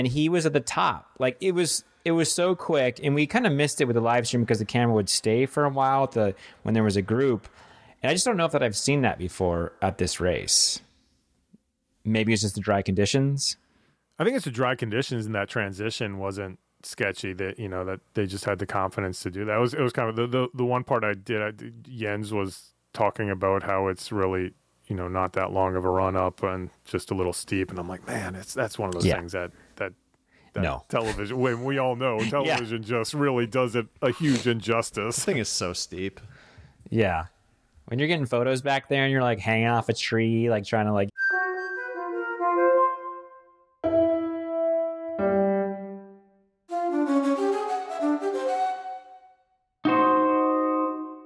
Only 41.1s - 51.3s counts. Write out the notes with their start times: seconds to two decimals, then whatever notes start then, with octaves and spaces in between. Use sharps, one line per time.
41.15 G6
41.31 F#4
41.54 G6
41.74 B4
41.94 F4
42.11 A#4
42.38 F4
42.56 C5
42.75 C6
43.84 E4
45.19 G3
46.70 F4
46.91 D4
47.06 C#4
47.23 C#4
47.36 G4
47.52 G#4
47.68 F#5
47.89 E5
48.01 D4
48.20 G4
48.33 C5
48.48 F#5
49.85 D#4 F#4 C5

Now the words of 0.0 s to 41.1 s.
he was at the top. Like it was it was so quick and we kind of missed it with the live stream because the camera would stay for a while the when there was a group. And I just don't know if that I've seen that before at this race. Maybe it's just the dry conditions. I think it's the dry conditions and that transition wasn't sketchy. That you know that they just had the confidence to do that. It was it was kind of the the, the one part I did. I, did- Jens was talking about how it's really you know not that long of a run up and just a little steep, and I'm like, man, it's that's one of those Yeah. things that that. That No. television. When we all know television just really does it a huge injustice. this thing is so steep. Yeah. When you're getting photos back there and you're like hanging off a tree, like trying to like,